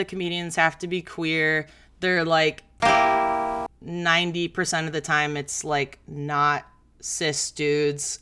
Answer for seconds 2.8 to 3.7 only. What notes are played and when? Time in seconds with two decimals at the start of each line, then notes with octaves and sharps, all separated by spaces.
2.82 A#3
2.85 G4
2.89 E4